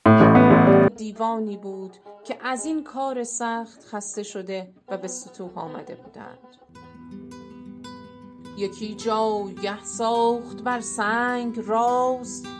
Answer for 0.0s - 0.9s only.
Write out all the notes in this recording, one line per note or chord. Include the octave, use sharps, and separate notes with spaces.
A2
A1
B3
A1
G3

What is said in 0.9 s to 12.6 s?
دیوانی بود که از این کار سخت خسته شده و به سطوح آمده بودند. یکی جایگه ساخت بر سنگ راست